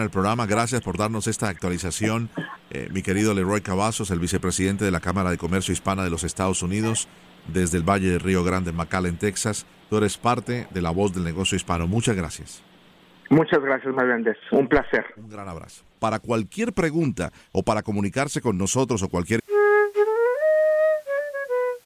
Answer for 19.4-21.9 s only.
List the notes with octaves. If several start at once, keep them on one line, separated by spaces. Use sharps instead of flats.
G#4
G#4
A4
A#4
B4
D5
D#5
C#5
D5
C#5
B4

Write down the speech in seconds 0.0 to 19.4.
en el programa. Gracias por darnos esta actualización. Eh, mi querido Leroy Cavazos, el vicepresidente de la Cámara de Comercio Hispana de los Estados Unidos, desde el Valle de Río Grande, McAllen, Texas. Tú eres parte de la voz del negocio hispano. Muchas gracias. Muchas gracias, Mario Un placer. Un gran abrazo. Para cualquier pregunta o para comunicarse con nosotros o cualquier